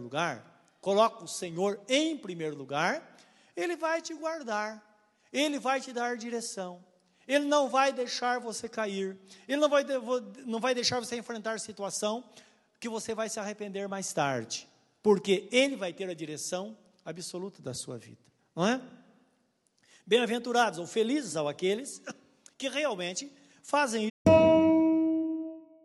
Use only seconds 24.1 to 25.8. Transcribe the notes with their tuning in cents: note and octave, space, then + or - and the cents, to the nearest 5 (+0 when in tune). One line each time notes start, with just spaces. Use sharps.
E4 -45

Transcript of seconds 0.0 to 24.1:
lugar, coloca o Senhor em primeiro lugar, Ele vai te guardar, Ele vai te dar direção, Ele não vai deixar você cair, Ele não vai, não vai deixar você enfrentar situação que você vai se arrepender mais tarde, porque Ele vai ter a direção absoluta da sua vida, não é? Bem-aventurados ou felizes são aqueles que realmente fazem